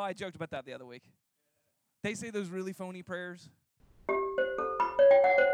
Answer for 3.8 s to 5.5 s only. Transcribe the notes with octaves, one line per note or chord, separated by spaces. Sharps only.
G4
C5
A4
B5
C#5
G5
F#5
C5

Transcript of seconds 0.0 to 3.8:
I joked about that the other week. They say those really phony prayers,